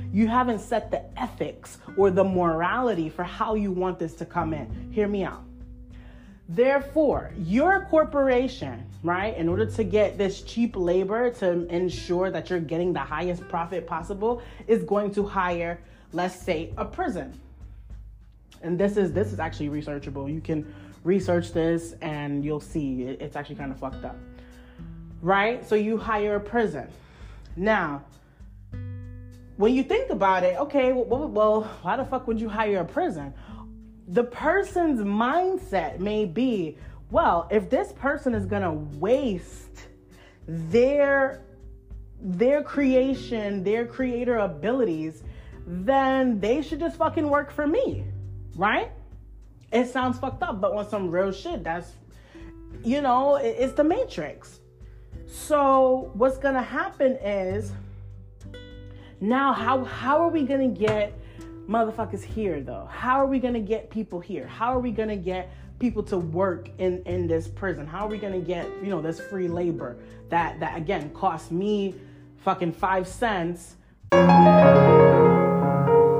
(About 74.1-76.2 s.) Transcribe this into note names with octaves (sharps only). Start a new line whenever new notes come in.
F2 C#5
G#5
F3
D#5
D#5
C#3 C#5
G#4
F2 A#4
C#5
F2 A#4
G#4
F2 C#5
C#3 G#4
C#3 A#4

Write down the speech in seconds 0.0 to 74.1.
You haven't set the ethics or the morality for how you want this to come in. Hear me out. Therefore, your corporation, right, in order to get this cheap labor to ensure that you're getting the highest profit possible, is going to hire, let's say, a prison and this is this is actually researchable. You can research this and you'll see it's actually kind of fucked up. Right? So you hire a prison. Now, when you think about it, okay, well, well, why the fuck would you hire a prison? The person's mindset may be, well, if this person is gonna waste their their creation, their creator abilities, then they should just fucking work for me right? It sounds fucked up, but on some real shit, that's, you know, it's the Matrix. So what's gonna happen is now how how are we gonna get motherfuckers here though? How are we gonna get people here? How are we gonna get people to work in in this prison? How are we gonna get you know this free labor that that again costs me fucking five cents